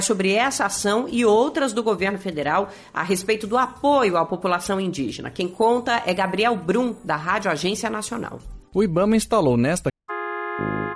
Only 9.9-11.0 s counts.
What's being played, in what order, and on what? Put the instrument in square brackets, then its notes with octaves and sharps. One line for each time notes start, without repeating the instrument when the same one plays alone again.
[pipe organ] F4 G#4
[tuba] G#1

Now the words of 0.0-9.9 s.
sobre essa ação e outras do governo federal a respeito do apoio à população indígena. Quem conta é Gabriel Brum, da Rádio Agência Nacional. O Ibama instalou nesta